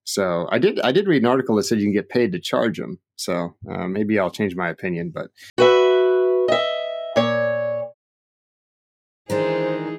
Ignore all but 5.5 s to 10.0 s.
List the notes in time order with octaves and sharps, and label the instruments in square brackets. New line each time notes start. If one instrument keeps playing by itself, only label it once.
[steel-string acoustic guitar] F#4 B4 E5
D#5 E5
A#2 C#5
[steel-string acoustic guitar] D#3 G#3 D4 [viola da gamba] E3 D#4 G#4 [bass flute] C5